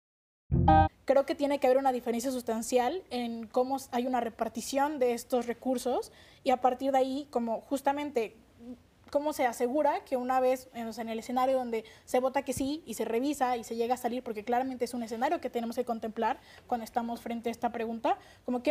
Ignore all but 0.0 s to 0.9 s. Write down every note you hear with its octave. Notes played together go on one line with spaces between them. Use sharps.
F1 E2 F3
A#1 F2 D#4 G5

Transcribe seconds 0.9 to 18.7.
creo que tiene que haber una diferencia sustancial en cómo hay una repartición de estos recursos y a partir de ahí, como justamente cómo se asegura que una vez en el escenario donde se vota que sí y se revisa y se llega a salir, porque claramente es un escenario que tenemos que contemplar cuando estamos frente a esta pregunta, como que